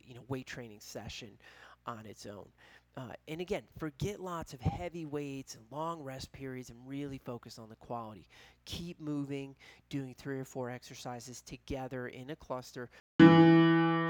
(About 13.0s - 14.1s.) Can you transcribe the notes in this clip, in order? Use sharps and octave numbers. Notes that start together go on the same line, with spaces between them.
E3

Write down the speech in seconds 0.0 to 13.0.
you know weight training session on its own. Uh, and again, forget lots of heavy weights and long rest periods and really focus on the quality. Keep moving, doing three or four exercises together in a cluster